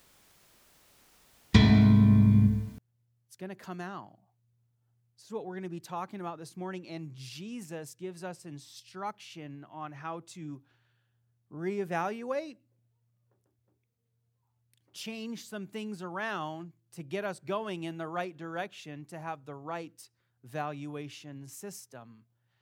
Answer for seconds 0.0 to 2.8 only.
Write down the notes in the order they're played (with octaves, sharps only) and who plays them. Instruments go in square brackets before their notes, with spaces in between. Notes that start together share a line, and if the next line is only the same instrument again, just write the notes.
[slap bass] C2 G#2 A3